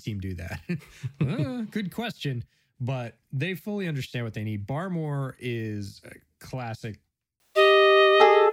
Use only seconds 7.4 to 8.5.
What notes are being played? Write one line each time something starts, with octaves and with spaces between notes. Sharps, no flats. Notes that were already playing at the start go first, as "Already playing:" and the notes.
G4 D#5
G#4 A4